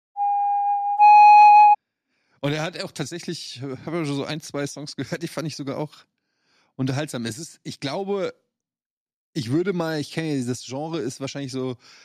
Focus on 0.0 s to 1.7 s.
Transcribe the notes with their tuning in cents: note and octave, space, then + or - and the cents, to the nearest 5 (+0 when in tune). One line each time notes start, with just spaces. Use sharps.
G#5 -40
G#5 +10